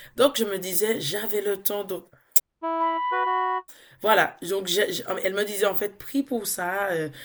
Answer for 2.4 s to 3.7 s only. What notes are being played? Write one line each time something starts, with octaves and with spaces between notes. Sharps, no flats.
E4
B5
F#4 B4
F#4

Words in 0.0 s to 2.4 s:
Donc, je me disais, j'avais le temps, donc,